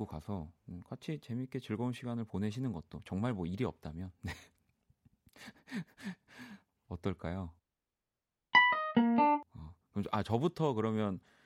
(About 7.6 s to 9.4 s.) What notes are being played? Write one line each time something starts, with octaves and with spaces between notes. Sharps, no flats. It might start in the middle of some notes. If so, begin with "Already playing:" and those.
B5
D#5
A#3
D4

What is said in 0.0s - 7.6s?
가서 음, 같이 재밌게 즐거운 시간을 보내시는 것도 정말 뭐 일이 없다면 네. 어떨까요?